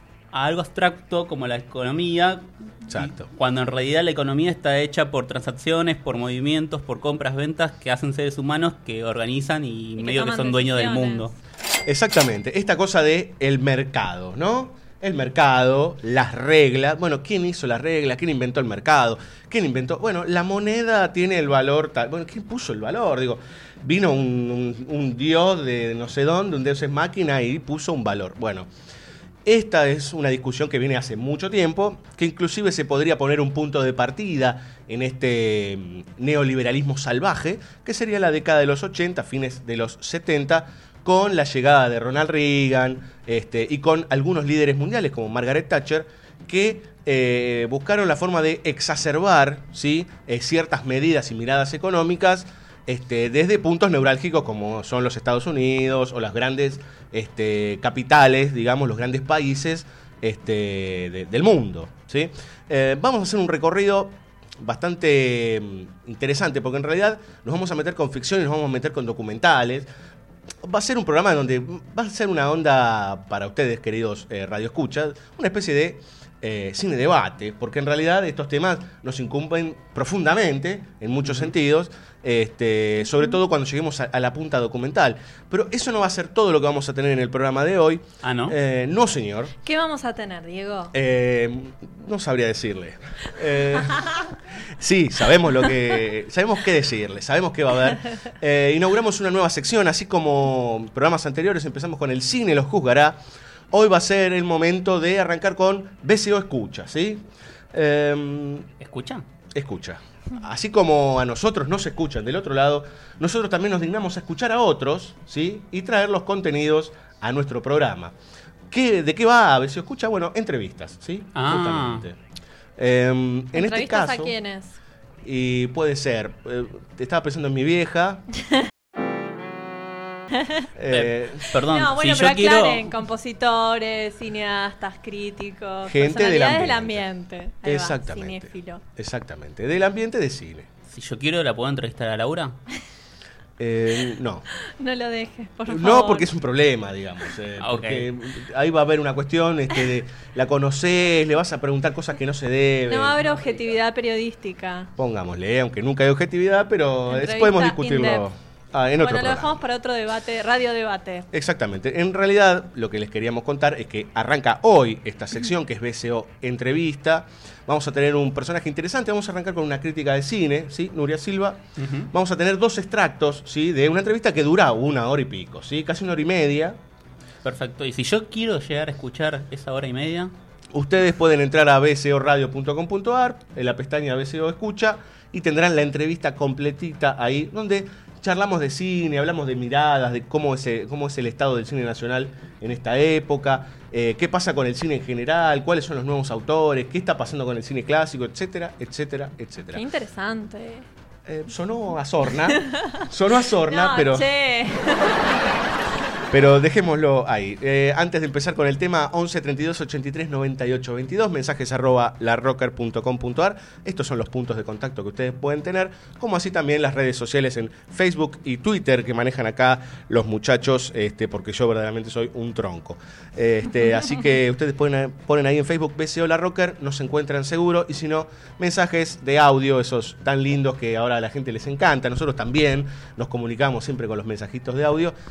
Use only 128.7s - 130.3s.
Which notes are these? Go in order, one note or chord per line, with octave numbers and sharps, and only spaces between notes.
C3 E3 G3 A3 C4 F4
F#3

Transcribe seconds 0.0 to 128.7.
a algo abstracto como la economía, Exacto. cuando en realidad la economía está hecha por transacciones, por movimientos, por compras, ventas que hacen seres humanos que organizan y, Y que medio que son dueños del mundo. Exactamente, esta cosa de el mercado, ¿no? El mercado, las reglas. Bueno, ¿quién hizo las reglas? ¿Quién inventó el mercado? ¿Quién inventó? Bueno, la moneda tiene el valor tal. Bueno, ¿quién puso el valor? Digo, vino un, un- dios de no sé dónde, un dios es máquina y puso un valor. Bueno, esta es una discusión que viene hace mucho tiempo, que inclusive se podría poner un punto de partida en este mm, neoliberalismo salvaje, que sería la década de los 80, fines de los 70, con la llegada de Ronald Reagan este, y con algunos líderes mundiales como Margaret Thatcher, que eh, buscaron la forma de exacerbar ¿sí? eh, ciertas medidas y miradas económicas este, desde puntos neurálgicos como son los Estados Unidos o las grandes este, capitales, digamos, los grandes países este, de- del mundo. ¿sí? Eh, vamos a hacer un recorrido bastante mm, interesante porque en realidad nos vamos a meter con ficción y nos vamos a meter con documentales. Va a ser un programa donde va a ser una onda para ustedes, queridos eh, radioescuchas, una especie de eh, cine debate, porque en realidad estos temas nos incumben profundamente, en muchos sentidos, este, sobre todo cuando lleguemos a, a la punta documental. Pero eso no va a ser todo lo que vamos a tener en el programa de hoy. Ah, ¿no? Eh, no, señor. ¿Qué vamos a tener, Diego? Eh, no sabría decirle. Eh, sí, sabemos lo que. Sabemos qué decirle, sabemos qué va a haber. Eh, inauguramos una nueva sección, así como programas anteriores, empezamos con el cine, los juzgará. Hoy va a ser el momento de arrancar con BCO Escucha, ¿sí? Eh, ¿Escuchan? escucha. Así como a nosotros nos escuchan del otro lado, nosotros también nos dignamos a escuchar a otros, ¿sí? Y traer los contenidos a nuestro programa. ¿Qué, ¿De qué va a BCO Escucha? Bueno, entrevistas, ¿sí? Ah. Justamente. Eh, en este ¿Entrevistas caso, a quiénes? Y puede ser, eh, estaba pensando en mi vieja.